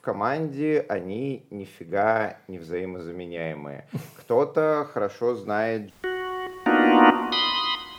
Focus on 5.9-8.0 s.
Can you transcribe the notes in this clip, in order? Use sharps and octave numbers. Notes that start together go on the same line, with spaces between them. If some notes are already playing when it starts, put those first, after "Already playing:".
F#4
A#3 B3 D4 D#4 F4 F#4
B5 C6 D#6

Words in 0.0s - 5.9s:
команде, они нифига не взаимозаменяемые. Кто-то хорошо знает